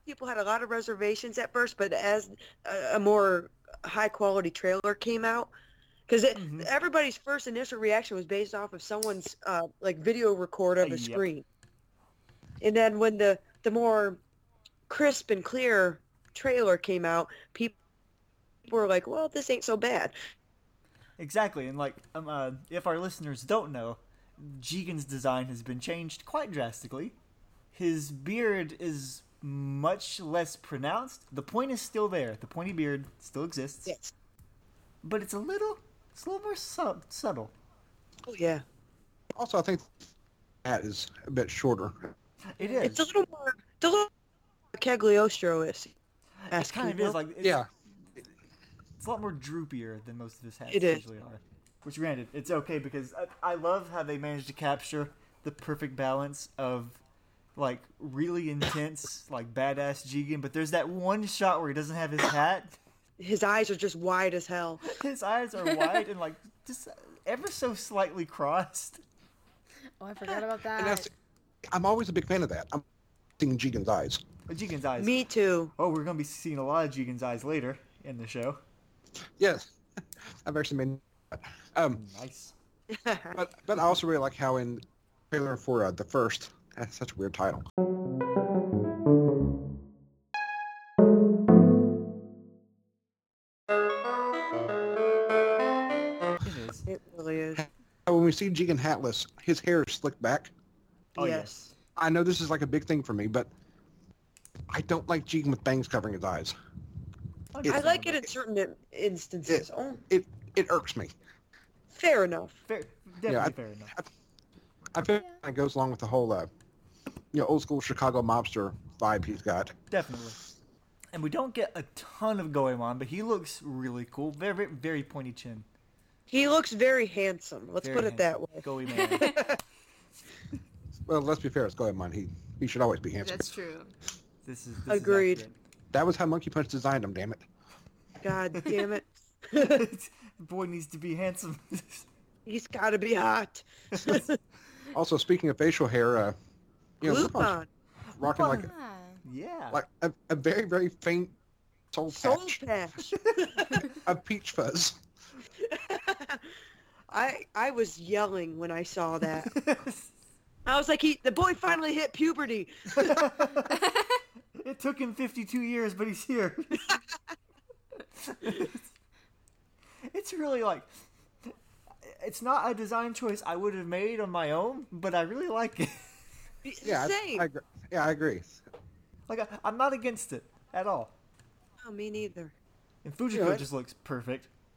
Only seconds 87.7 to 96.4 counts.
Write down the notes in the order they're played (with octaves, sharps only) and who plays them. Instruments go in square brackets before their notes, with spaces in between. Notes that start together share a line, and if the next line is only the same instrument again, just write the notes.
[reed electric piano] F#3
C3
B4
G3
F#3
G#2
E4
D3
C#3
C#2
[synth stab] G#5
F#3 G#3 A3
G#2 F3 A3 B3
[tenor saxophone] G#3
C#5
B3
E4
A#2
G#3
A3
A3
C4
D4
F3